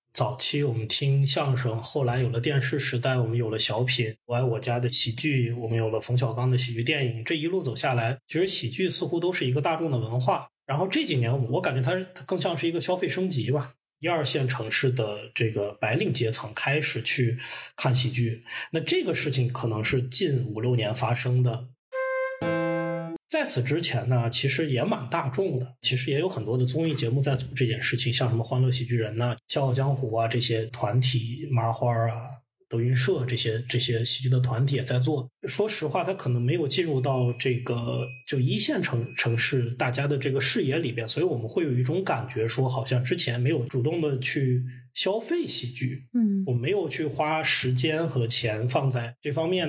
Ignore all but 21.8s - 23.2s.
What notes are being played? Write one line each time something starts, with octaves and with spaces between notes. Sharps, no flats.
C5
E3 C5